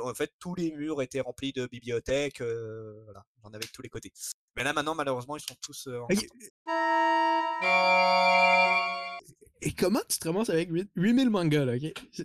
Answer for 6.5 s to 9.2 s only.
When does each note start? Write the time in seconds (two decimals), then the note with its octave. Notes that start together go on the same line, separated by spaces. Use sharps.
6.67 E4 A#5
7.62 F#3 F5 C#6 D7